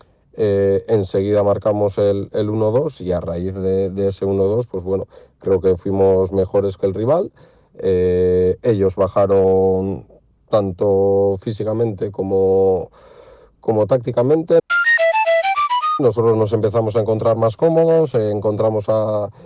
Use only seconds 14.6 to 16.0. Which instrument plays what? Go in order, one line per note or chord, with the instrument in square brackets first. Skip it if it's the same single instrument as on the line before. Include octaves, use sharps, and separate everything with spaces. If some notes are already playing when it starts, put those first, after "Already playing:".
[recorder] F6
A#6
E5
A5
E5
G5
D6
B5
D#6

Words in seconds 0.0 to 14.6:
eh, enseguida marcamos el, el 1-2 y a raíz de, de ese 1-2, pues bueno, creo que fuimos mejores que el rival. Eh, ellos bajaron tanto físicamente como, como tácticamente.